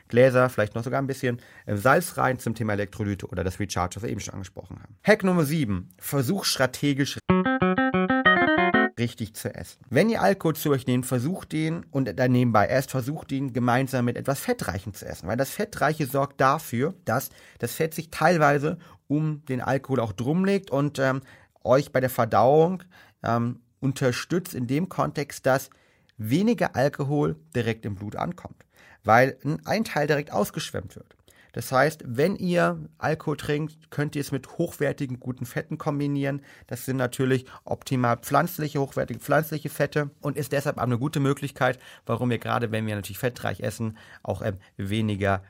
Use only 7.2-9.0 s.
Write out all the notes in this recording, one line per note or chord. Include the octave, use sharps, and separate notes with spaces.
F#3
C4
F#3
C4
F#3
C4
F#3 D#5
F4
C4
D#4
F#3 F4
A3 C4 F#4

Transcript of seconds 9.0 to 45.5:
richtig zu essen. Wenn ihr Alkohol zu euch nehmt, versucht den und dann nebenbei erst versucht ihn gemeinsam mit etwas Fettreichem zu essen, weil das Fettreiche sorgt dafür, dass das Fett sich teilweise um den Alkohol auch drum legt und ähm, euch bei der Verdauung ähm, unterstützt in dem Kontext, dass weniger Alkohol direkt im Blut ankommt, weil ein Teil direkt ausgeschwemmt wird. Das heißt, wenn ihr Alkohol trinkt, könnt ihr es mit hochwertigen, guten Fetten kombinieren. Das sind natürlich optimal pflanzliche, hochwertige pflanzliche Fette und ist deshalb auch eine gute Möglichkeit, warum wir gerade, wenn wir natürlich fettreich essen, auch ähm, weniger